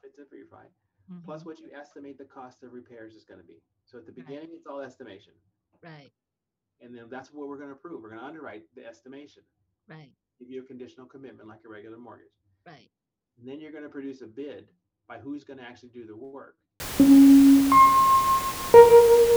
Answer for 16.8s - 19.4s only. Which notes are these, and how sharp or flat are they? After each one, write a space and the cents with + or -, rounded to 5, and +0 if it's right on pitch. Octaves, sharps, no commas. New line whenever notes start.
C#4 -10
C6 +35
A#4 +10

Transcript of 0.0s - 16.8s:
It's a refi, plus mm-hmm. what you estimate the cost of repairs is going to be. So at the beginning, right. it's all estimation. Right. And then that's what we're going to approve. We're going to underwrite the estimation. Right. Give you a conditional commitment like a regular mortgage. Right. And then you're going to produce a bid by who's going to actually do the work.